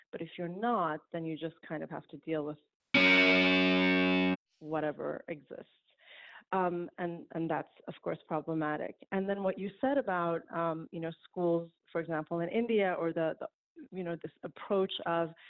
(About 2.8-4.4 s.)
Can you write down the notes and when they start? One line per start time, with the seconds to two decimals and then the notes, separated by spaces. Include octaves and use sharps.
2.95 F#3 C#4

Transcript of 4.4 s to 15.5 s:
whatever exists. Um, and, and that's, of course, problematic. And then what you said about, um, you know, schools, for example, in India or the, the you know, this approach of